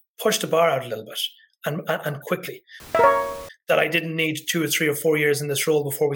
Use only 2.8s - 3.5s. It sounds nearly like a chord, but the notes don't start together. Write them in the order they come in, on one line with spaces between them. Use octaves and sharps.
E5 A#4 C#5